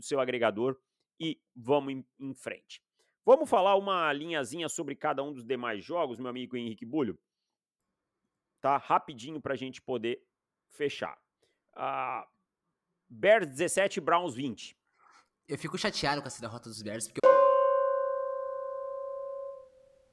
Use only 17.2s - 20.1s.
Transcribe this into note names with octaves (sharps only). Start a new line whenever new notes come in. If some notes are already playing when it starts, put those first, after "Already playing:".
C5 C#5 C6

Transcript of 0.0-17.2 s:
seu agregador e vamos em, em frente. Vamos falar uma linhazinha sobre cada um dos demais jogos, meu amigo Henrique Bulho? Tá? Rapidinho para a gente poder fechar. Uh, Bears 17, Browns 20. Eu fico chateado com essa derrota dos Bears, porque